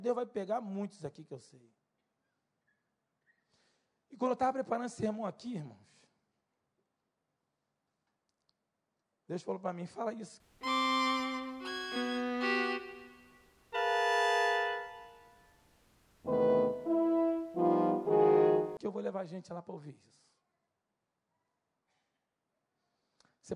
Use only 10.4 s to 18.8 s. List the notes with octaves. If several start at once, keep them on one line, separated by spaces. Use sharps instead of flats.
C4 C6 D6
F#4 G#6
B3
F#4 G4
G#4 A#4 B4 F5 A5
E2 C3 D#3 A3 B3 B4
E4
F3 G3 B3 D#4 F4
D#3 F3 G#3 F#4 G#4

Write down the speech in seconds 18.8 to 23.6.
que eu vou levar a gente lá para ouvir isso. Você